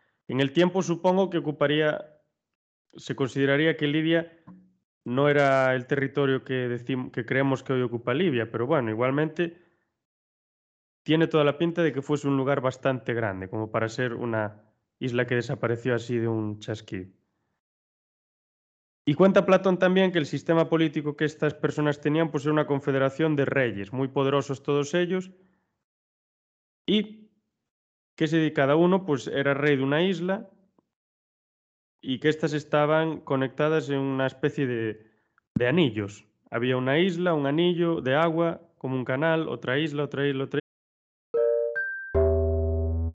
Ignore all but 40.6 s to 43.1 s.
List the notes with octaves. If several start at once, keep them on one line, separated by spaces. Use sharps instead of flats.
A#4 D5
G6
E2 G4 C#5 E5